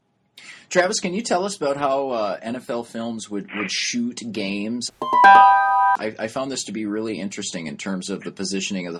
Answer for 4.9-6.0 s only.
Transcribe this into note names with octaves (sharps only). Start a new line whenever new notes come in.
C6
B5
G5
D#6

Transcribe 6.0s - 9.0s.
I, I, found this to be really interesting in terms of the positioning of the